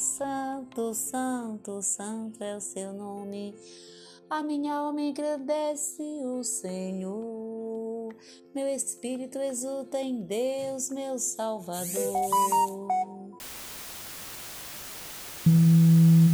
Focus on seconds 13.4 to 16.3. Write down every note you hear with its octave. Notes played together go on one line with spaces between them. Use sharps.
E3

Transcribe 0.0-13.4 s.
santo, santo, santo é o seu nome. A minha alma engrandece o Senhor, meu espírito exulta em Deus, meu Salvador